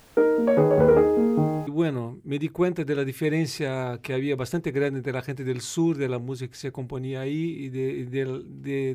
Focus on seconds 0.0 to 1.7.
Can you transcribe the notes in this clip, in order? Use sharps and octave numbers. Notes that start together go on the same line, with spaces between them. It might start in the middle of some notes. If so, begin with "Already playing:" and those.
D#4 A#4
A#3
C#5
D#3 G#4 B4
C#5
D#2 B4
A#4
D#4 G#4
A#3
D#3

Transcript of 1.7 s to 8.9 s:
bueno, me di cuenta de la diferencia que había bastante grande entre la gente del sur, de la música que se componía ahí y, de- de-